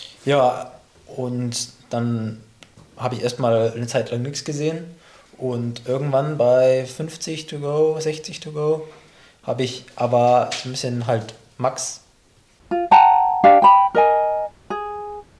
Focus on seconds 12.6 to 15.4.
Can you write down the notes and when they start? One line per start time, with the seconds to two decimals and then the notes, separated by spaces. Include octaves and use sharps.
12.71 F4
12.91 F#5 G5 A5 A#5
13.44 D4 G4 F5
13.62 G5 B5
13.95 A#4 D#5 G#5
14.70 G#4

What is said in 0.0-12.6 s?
ja, und dann habe ich erstmal eine Zeit lang nichts gesehen. Und irgendwann bei 50 to go, 60 to go, habe ich aber so ein bisschen halt Max